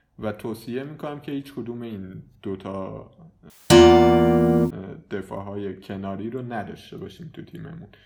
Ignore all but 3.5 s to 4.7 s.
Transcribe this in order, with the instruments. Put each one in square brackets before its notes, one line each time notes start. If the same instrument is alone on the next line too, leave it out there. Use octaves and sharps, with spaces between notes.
[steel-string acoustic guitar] E2 A#3 F4 D5 F#5